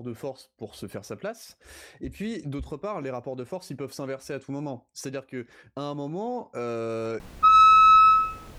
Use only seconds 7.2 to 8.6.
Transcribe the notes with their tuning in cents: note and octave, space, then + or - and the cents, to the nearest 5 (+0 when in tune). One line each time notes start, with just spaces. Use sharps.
E6 -30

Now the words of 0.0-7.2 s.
de force pour se faire sa place, et puis d'autre part, les rapports de force, ils peuvent s'inverser à tout moment. C'est-à-dire que à un moment, euh,